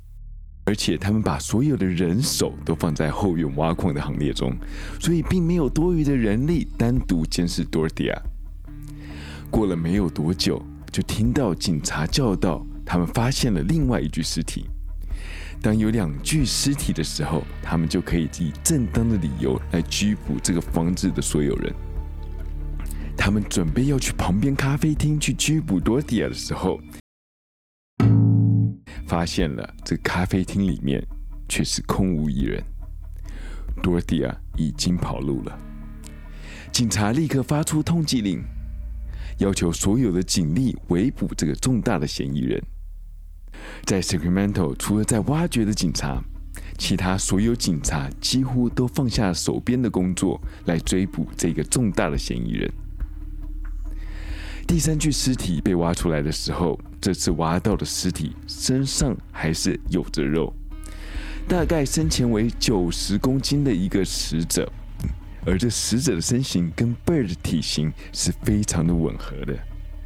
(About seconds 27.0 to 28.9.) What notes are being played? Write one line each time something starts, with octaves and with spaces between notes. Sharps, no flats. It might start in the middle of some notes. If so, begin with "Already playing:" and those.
A1 G3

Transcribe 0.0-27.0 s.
而且他们把所有的人手都放在后院挖矿的行列中，所以并没有多余的人力单独监视多蒂亚。过了没有多久，就听到警察叫道：“他们发现了另外一具尸体。”当有两具尸体的时候，他们就可以以正当的理由来拘捕这个房子的所有人。他们准备要去旁边咖啡厅去拘捕多蒂亚的时候，